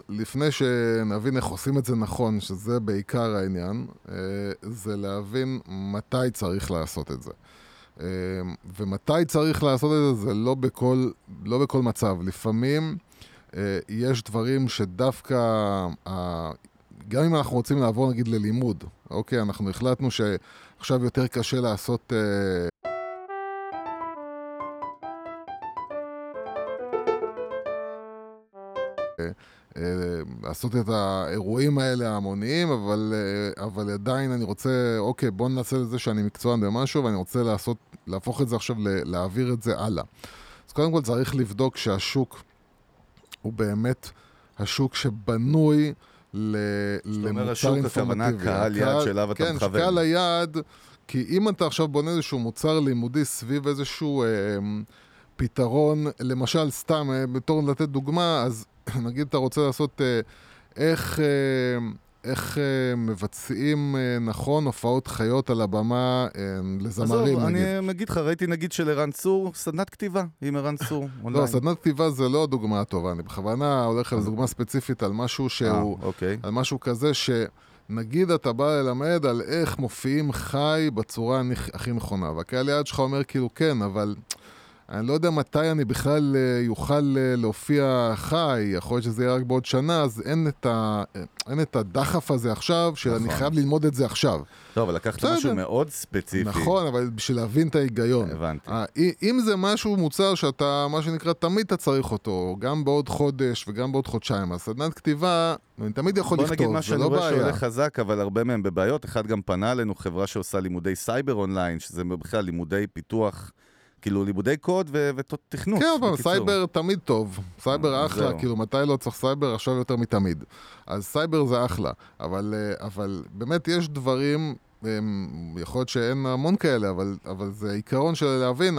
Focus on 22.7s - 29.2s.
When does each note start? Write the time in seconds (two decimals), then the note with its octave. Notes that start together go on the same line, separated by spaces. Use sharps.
22.84 F#4 E5
23.28 G4
23.72 E4 G5
23.86 A5
24.01 B5
24.15 D4
24.60 C6
24.82 B5
25.03 E4 G5
25.26 E5
25.48 G5
25.62 A5
25.77 B5
25.90 D4 D5
26.34 A3 C5
26.46 G5
26.56 D5
26.67 C5
26.79 B3 B4
26.93 A4
27.07 A4
27.22 A3 A4
27.37 B4
27.51 C5
27.66 A3 D5
28.54 G3
28.76 C5
28.98 D5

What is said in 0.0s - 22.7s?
לפני שנבין איך עושים את זה נכון, שזה בעיקר העניין, אה, זה להבין מתי צריך לעשות את זה. אה, ומתי צריך לעשות את זה, זה לא בכל, לא בכל מצב. לפעמים אה, יש דברים שדווקא, גם אם אנחנו רוצים לעבור נגיד ללימוד, אוקיי, אנחנו החלטנו שעכשיו יותר קשה לעשות...